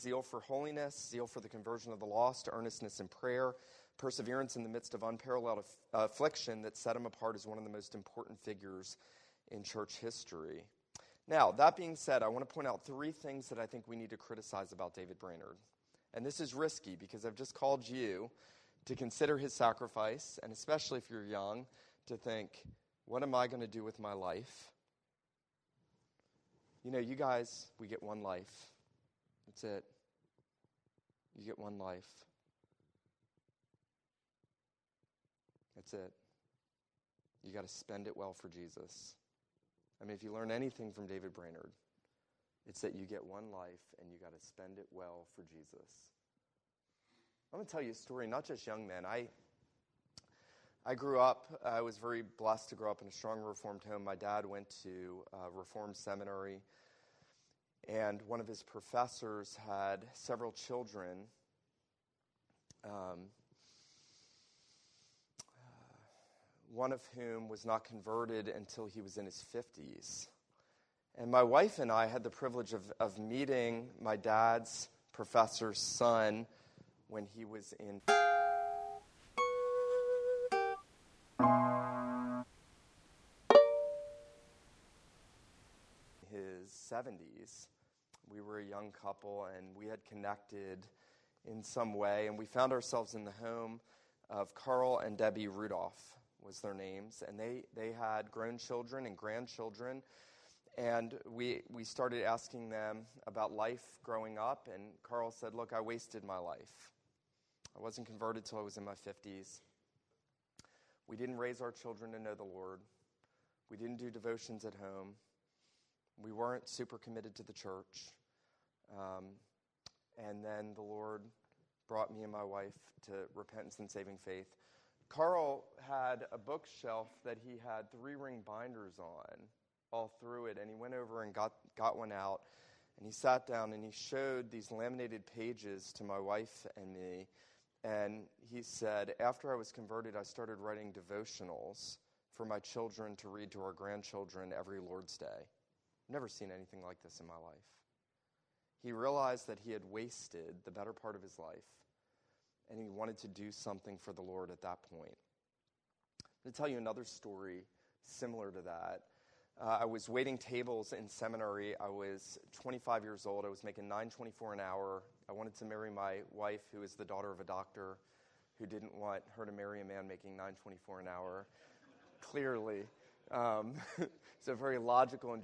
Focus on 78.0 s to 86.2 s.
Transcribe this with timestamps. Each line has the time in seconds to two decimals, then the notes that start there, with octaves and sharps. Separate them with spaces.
78.08 G#4 F5 G5
79.38 B4 C#6
80.52 G4 A#4
81.39 B2 D#5 E5 G#5 C6
83.50 A#4 D5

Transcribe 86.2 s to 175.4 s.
his 70s. We were a young couple and we had connected in some way, and we found ourselves in the home of Carl and Debbie Rudolph was their names, and they, they had grown children and grandchildren and we, we started asking them about life growing up. And Carl said, Look, I wasted my life. I wasn't converted till I was in my 50s. We didn't raise our children to know the Lord. We didn't do devotions at home. We weren't super committed to the church. Um, and then the Lord brought me and my wife to repentance and saving faith. Carl had a bookshelf that he had three ring binders on all through it. And he went over and got, got one out. And he sat down and he showed these laminated pages to my wife and me And he said, After I was converted, I started writing devotionals for my children to read to our grandchildren every Lord's Day. Never seen anything like this in my life. He realized that he had wasted the better part of his life, and he wanted to do something for the Lord at that point. I'm going to tell you another story similar to that. Uh, I was waiting tables in seminary. I was 25 years old. I was making 9.24 an hour. I wanted to marry my wife, who is the daughter of a doctor, who didn't want her to marry a man making 9.24 an hour. Clearly, um, he's a very logical and